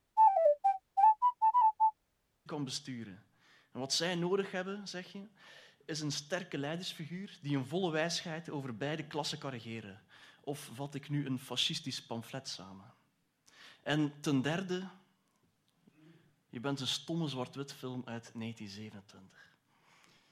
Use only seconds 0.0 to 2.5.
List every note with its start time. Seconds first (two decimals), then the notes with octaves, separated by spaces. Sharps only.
0.17 A5
0.27 G5
0.36 E5
0.45 D5
0.64 G5
0.97 G5
1.03 A5
1.22 B5
1.42 A5
1.53 B5
1.61 A5
1.80 A5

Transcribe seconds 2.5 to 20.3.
kan besturen. En wat zij nodig hebben, zeg je, is een sterke leidersfiguur die een volle wijsheid over beide klassen kan regeren. Of vat ik nu een fascistisch pamflet samen? En ten derde, je bent een stomme zwart-wit film uit 1927.